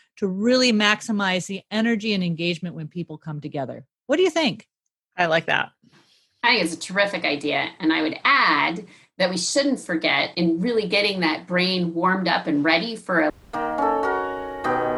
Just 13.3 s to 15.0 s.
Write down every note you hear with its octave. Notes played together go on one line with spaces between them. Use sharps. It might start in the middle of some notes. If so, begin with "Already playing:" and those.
D#3 A#3
C#4 A4
F#4 A#4
B2 D#3 B3 G4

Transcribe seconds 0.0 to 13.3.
to really maximize the energy and engagement when people come together. What do you think? I like that. I think it's a terrific idea. And I would add that we shouldn't forget in really getting that brain warmed up and ready for a